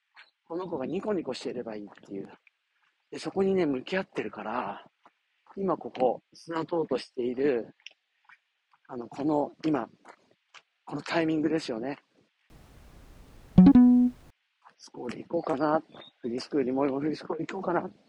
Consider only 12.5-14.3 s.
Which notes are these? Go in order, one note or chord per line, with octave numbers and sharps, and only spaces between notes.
F#3
C#4
B3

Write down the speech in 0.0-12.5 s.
この子がニコニコしていればいいっていう。で、そこにね、向き合ってるから、今ここ、砂とうとしている、あの、この、今、このタイミングですよね。